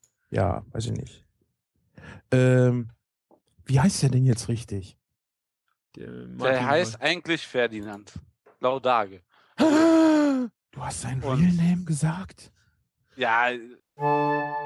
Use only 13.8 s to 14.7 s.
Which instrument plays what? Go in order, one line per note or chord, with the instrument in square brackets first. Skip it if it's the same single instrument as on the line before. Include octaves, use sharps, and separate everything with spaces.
[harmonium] D3 [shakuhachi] A5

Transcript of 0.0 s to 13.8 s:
ja, weiß ich nicht. Ähm, wie heißt der denn jetzt richtig? Der, Der heißt eigentlich Ferdinand. Laudage. Du hast seinen Und- Real Name gesagt? Ja,